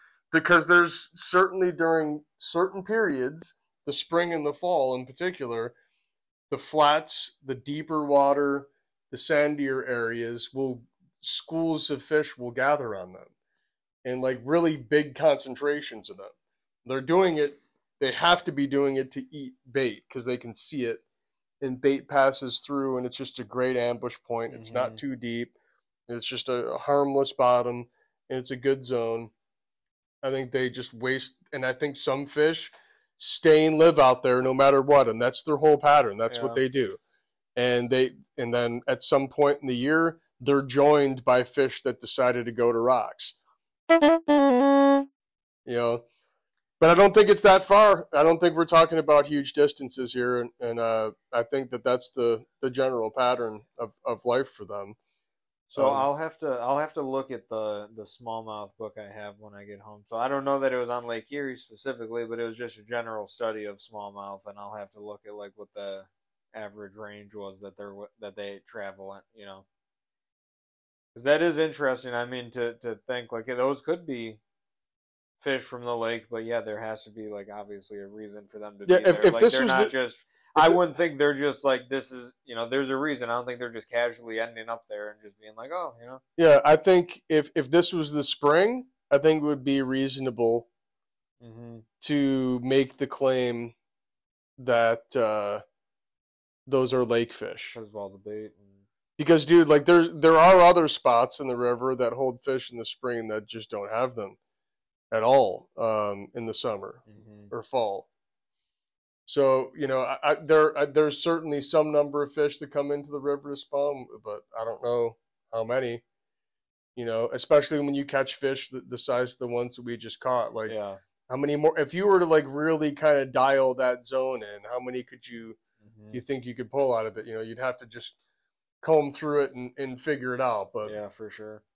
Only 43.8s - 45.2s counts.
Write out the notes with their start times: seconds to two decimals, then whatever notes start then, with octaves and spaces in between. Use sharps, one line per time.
43.90 E4
44.02 D4
44.09 E4
44.29 D4
44.39 C#4
44.51 B3
44.61 C#4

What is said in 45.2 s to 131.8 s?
You know but I don't think it's that far. I don't think we're talking about huge distances here, and, and uh, I think that that's the, the general pattern of, of life for them. So Um, I'll have to I'll have to look at the the smallmouth book I have when I get home. So I don't know that it was on Lake Erie specifically, but it was just a general study of smallmouth, and I'll have to look at like what the average range was that they're that they travel at, you know. Because that is interesting. I mean, to to think like those could be fish from the lake, but yeah, there has to be like obviously a reason for them to Yeah, be if- there. if like this they're was not the- just. I wouldn't think they're just like this is you know. There's a reason. I don't think they're just casually ending up there and just being like, oh, you know. Yeah, I think if, if this was the spring, I think it would be reasonable Mm-hmm. to make the claim that uh, those are lake fish. Because of all the bait. And, Because, dude, like there there are other spots in the river that hold fish in the spring that just don't have them at all um, in the summer. mm-hmm. or fall. So you know, I, I, there I, there's certainly some number of fish that come into the river to spawn, but I don't know how many. You know, especially when you catch fish the, the size of the ones that we just caught. Like, yeah. how many more? If you were to like really kind of dial that zone in, how many could you Mhm. you think you could pull out of it? You know, you'd have to just comb through it and, and figure it out. But Yeah, for sure.